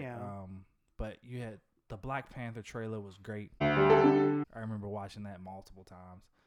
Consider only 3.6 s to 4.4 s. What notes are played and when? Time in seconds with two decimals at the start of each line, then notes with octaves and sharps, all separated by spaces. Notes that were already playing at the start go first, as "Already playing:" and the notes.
Already playing: D2
3.77 G3
3.90 A4
4.04 D3